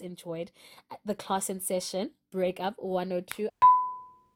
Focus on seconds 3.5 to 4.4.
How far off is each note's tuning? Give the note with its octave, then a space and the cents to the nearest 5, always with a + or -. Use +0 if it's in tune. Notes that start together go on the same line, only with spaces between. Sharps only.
B5 +25